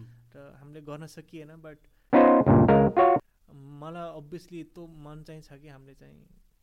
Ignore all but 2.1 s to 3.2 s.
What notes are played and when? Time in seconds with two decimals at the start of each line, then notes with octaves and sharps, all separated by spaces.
2.13 B3 C#4 D#4 F4 B4 C5
2.46 C#2 G2 A#2
2.68 C#2 G#3 A#4 F5
2.97 F4 F#4 C#5 F5